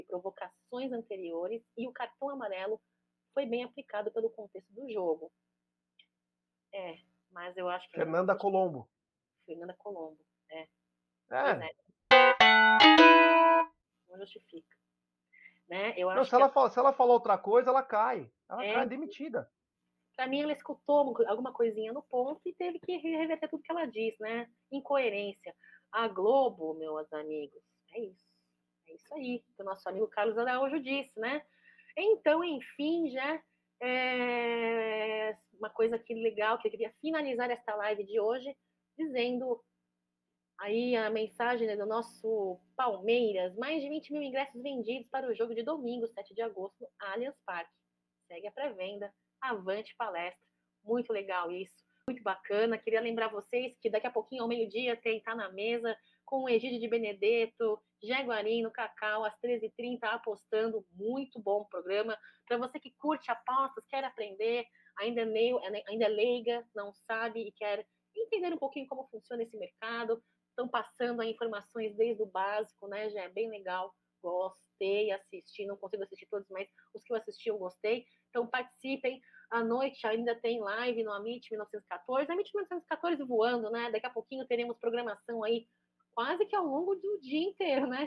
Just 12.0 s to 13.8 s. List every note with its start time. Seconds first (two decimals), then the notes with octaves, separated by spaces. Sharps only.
12.11 B3 G4 C5
12.40 A3 F#5
12.80 D#4 E4 G#4
12.98 D#4 E4 B4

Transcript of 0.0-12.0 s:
provocações anteriores e o cartão amarelo foi bem aplicado pelo contexto do jogo. É, mas eu acho que. Fernanda Colombo. Fernanda Colombo, é. É. é